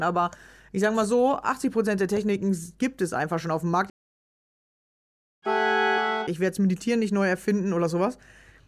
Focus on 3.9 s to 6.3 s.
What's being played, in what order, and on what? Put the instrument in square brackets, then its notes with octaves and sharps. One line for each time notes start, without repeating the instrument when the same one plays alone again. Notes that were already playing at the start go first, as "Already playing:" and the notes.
[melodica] A3 E5 [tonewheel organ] G4 [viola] F#5 G#5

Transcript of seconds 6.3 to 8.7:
Ich werde Meditieren nicht neu erfinden oder sowas.